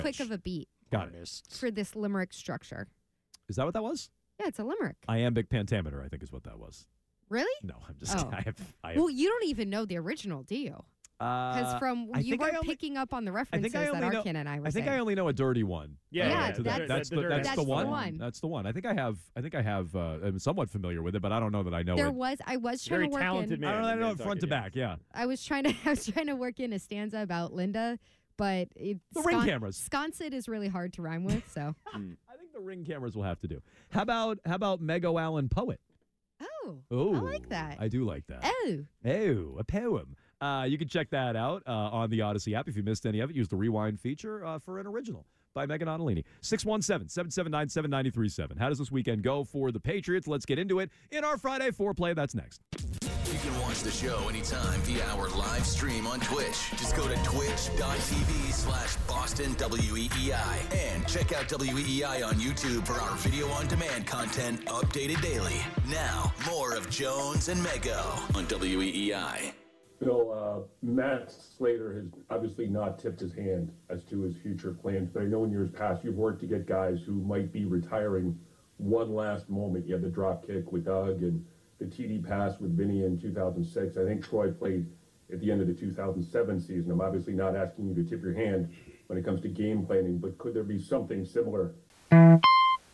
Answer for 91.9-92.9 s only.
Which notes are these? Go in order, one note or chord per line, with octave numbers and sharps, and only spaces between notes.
E3
C6